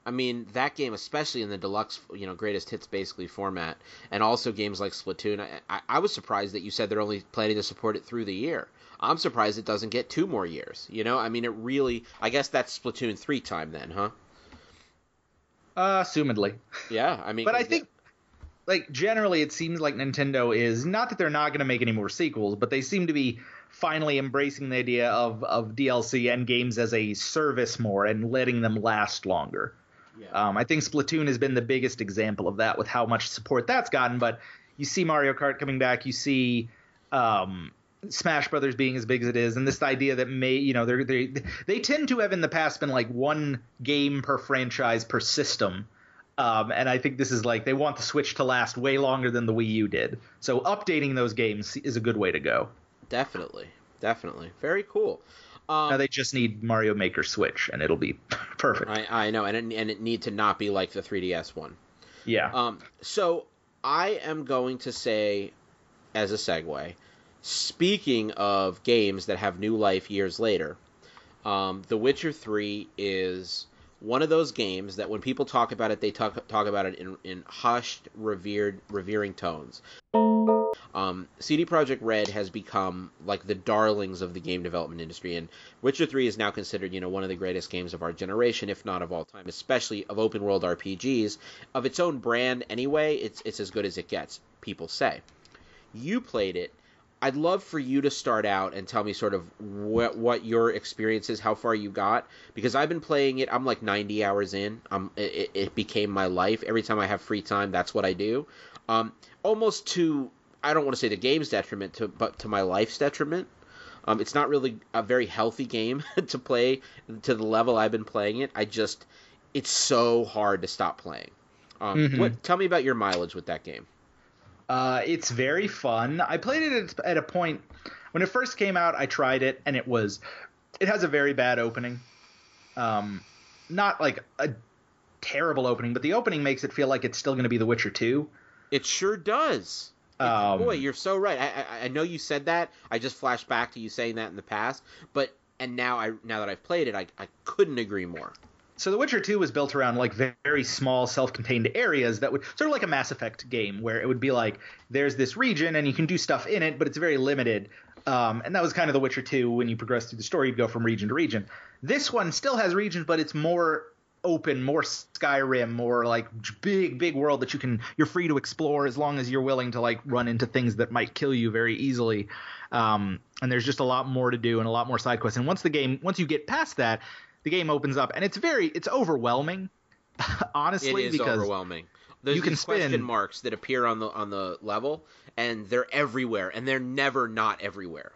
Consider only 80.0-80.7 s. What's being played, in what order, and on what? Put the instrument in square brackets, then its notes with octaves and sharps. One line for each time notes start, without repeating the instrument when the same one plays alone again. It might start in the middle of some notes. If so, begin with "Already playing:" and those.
[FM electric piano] A3 [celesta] A4 C5 E5 A#5
[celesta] A4 C5 E5 A#5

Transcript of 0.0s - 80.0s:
I mean, that game, especially in the deluxe, you know, greatest hits basically format, and also games like Splatoon. I, I, I was surprised that you said they're only planning to support it through the year. I'm surprised it doesn't get two more years. You know, I mean, it really. I guess that's Splatoon three time then, huh? Uh, assumedly. Yeah, I mean, But I think, like, generally, it seems like Nintendo is not that they're not going to make any more sequels, but they seem to be finally embracing the idea of, of DLC and games as a service more and letting them last longer. Yeah. Um, I think Splatoon has been the biggest example of that with how much support that's gotten. But you see Mario Kart coming back, you see um, Smash Brothers being as big as it is, and this idea that may you know they they they tend to have in the past been like one game per franchise per system. Um, and I think this is like they want the Switch to last way longer than the Wii U did. So updating those games is a good way to go. Definitely, definitely, very cool. Um, Now they just need Mario Maker Switch, and it'll be perfect. I, I know, and it, and it need to not be like the 3DS one. yeah. Um, so I am going to say, as a segue, speaking of games that have new life years later, um, The Witcher Three is one of those games that when people talk about it, they talk talk about it in, in hushed, revered, revering tones.